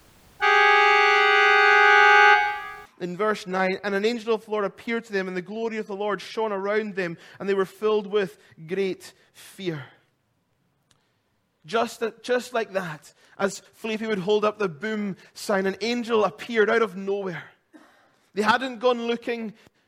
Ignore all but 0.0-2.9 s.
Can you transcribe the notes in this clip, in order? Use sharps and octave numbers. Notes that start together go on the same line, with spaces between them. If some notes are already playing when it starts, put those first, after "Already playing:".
G4 G#4 F#5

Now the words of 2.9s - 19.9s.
In verse 9, and an angel of the Lord appeared to them, and the glory of the Lord shone around them, and they were filled with great fear. Just, just like that, as Felipe would hold up the boom sign, an angel appeared out of nowhere. They hadn't gone looking,